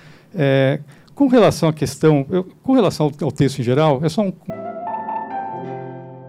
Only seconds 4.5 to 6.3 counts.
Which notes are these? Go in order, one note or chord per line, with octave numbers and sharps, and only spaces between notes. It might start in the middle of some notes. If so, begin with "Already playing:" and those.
Already playing: A2 G3 C4 E5
F5
A5
A5
G5
C3 F3 C4